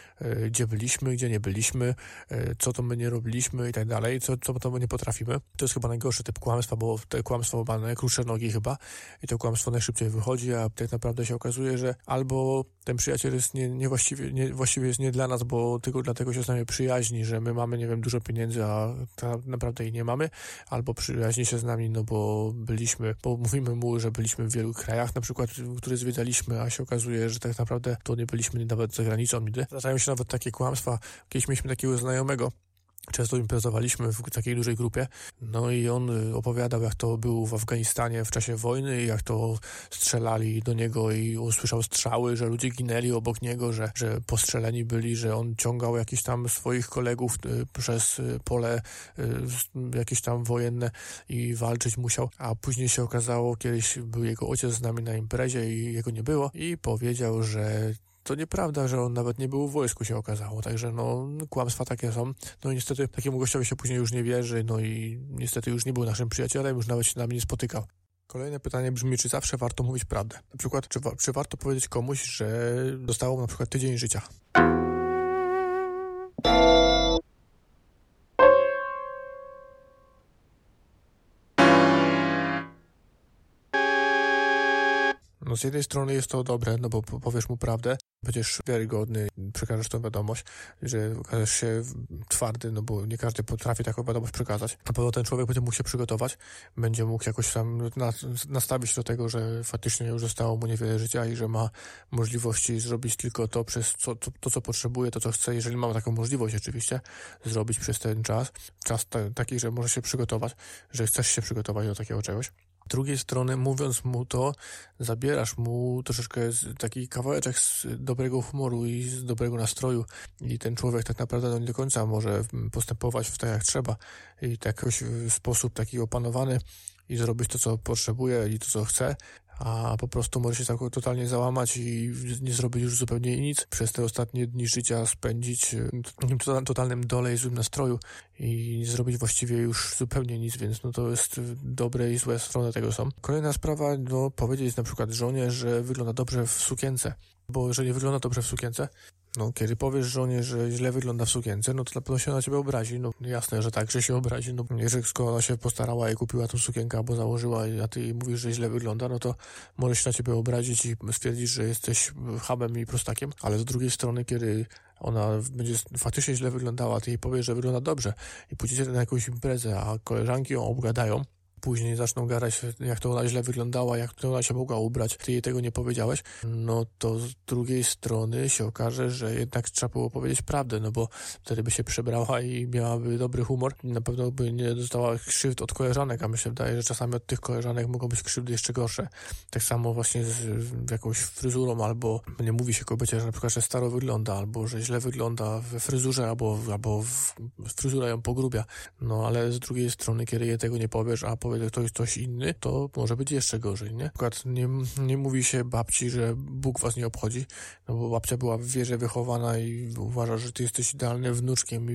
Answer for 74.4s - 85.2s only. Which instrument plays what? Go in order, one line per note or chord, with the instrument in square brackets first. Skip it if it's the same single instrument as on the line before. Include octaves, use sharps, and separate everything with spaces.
[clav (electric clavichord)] E2 F4 F#5 [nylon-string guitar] C4 [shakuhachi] F#4
[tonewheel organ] F#1 B4 A5 [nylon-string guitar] E3 A#3 C4 [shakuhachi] F5
[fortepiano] C5 C#5
[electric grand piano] G2 E3 C#4 F4
[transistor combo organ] C#4 G4 G#4 G#5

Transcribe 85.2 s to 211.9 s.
No z jednej strony jest to dobre, no bo powiesz mu prawdę, będziesz wiarygodny, przekażesz tą wiadomość, że okażesz się twardy, no bo nie każdy potrafi taką wiadomość przekazać. Na pewno ten człowiek będzie mógł się przygotować, będzie mógł jakoś tam nastawić do tego, że faktycznie już zostało mu niewiele życia i że ma możliwości zrobić tylko to, przez co, to, to co potrzebuje, to co chce, jeżeli ma taką możliwość oczywiście, zrobić przez ten czas. Czas taki, że może się przygotować, że chcesz się przygotować do takiego czegoś drugiej strony, mówiąc mu to, zabierasz mu troszeczkę taki kawałeczek z dobrego humoru i z dobrego nastroju. I ten człowiek tak naprawdę no, nie do końca może postępować w tak jak trzeba. I tak w sposób taki opanowany i zrobić to, co potrzebuje i to, co chce, a po prostu może się tak totalnie załamać i nie zrobić już zupełnie nic. Przez te ostatnie dni życia spędzić w totalnym dole i złym nastroju i nie zrobić właściwie już zupełnie nic, więc no to jest dobre i złe strony tego są. Kolejna sprawa, no powiedzieć na przykład żonie, że wygląda dobrze w sukience, bo jeżeli wygląda dobrze w sukience, no, kiedy powiesz żonie, że źle wygląda w sukience, no to na pewno się na ciebie obrazi. No jasne, że tak, że się obrazi. No, jeżeli skoro ona się postarała i kupiła tą sukienkę albo założyła, a ty mówisz, że źle wygląda, no to może się na ciebie obrazić i stwierdzić, że jesteś hamem i prostakiem. Ale z drugiej strony, kiedy ona będzie faktycznie źle wyglądała, ty jej powiesz, że wygląda dobrze i pójdziecie na jakąś imprezę, a koleżanki ją obgadają, później zaczną gadać, jak to ona źle wyglądała, jak to ona się mogła ubrać, ty jej tego nie powiedziałeś, no to z drugiej strony się okaże, że jednak trzeba było powiedzieć prawdę, no bo wtedy by się przebrała i miałaby dobry humor, na pewno by nie dostała krzywd od koleżanek, a mi się wydaje, że czasami od tych koleżanek mogą być krzywdy jeszcze gorsze. Tak samo właśnie z jakąś fryzurą, albo nie mówi się kobiecie, że na przykład, że staro wygląda, albo że źle wygląda we fryzurze, albo, albo fryzura ją pogrubia. No ale z drugiej strony, kiedy jej tego nie powiesz, a powie, że ktoś coś inny, to może być jeszcze gorzej, nie? Na przykład nie, nie mówi się babci, że Bóg was nie obchodzi, no bo babcia była w wierze wychowana i uważa, że ty jesteś idealnym wnuczkiem i